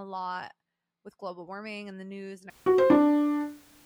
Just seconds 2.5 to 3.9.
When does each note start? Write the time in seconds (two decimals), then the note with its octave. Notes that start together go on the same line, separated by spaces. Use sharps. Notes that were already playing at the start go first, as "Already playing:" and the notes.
2.66 F#4
2.78 C5
2.90 D4